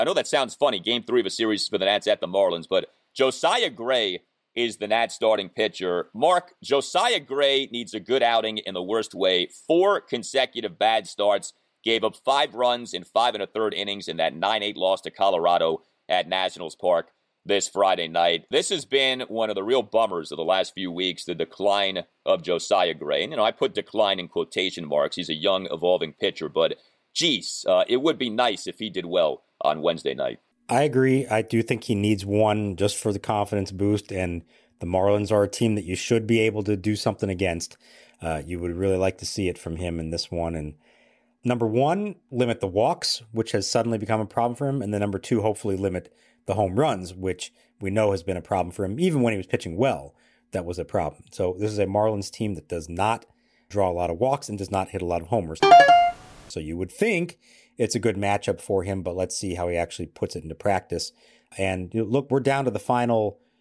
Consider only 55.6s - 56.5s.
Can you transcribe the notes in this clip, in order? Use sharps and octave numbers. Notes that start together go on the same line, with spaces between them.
G4
F5
C#5
F5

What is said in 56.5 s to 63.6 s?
So you would think it's a good matchup for him, but let's see how he actually puts it into practice. And look, we're down to the final